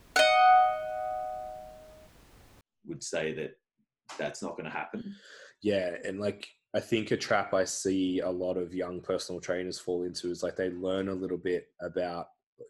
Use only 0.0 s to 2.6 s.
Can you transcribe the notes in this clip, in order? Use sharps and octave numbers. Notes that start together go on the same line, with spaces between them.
D#5 F#5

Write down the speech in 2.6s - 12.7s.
would say that that's not going to happen. Yeah, and like I think a trap I see a lot of young personal trainers fall into is like they learn a little bit about